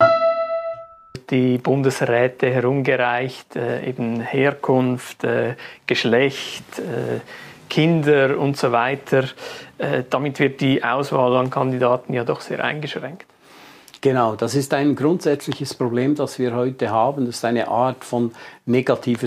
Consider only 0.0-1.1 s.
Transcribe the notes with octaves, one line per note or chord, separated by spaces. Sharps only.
E5 E6